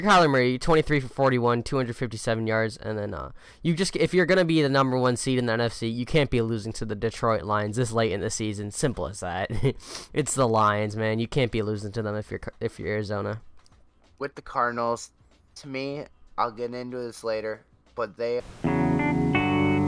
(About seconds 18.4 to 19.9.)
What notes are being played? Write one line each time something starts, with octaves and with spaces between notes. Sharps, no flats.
E2 C#3 F#3
D4
G2 D3 F#3 F#4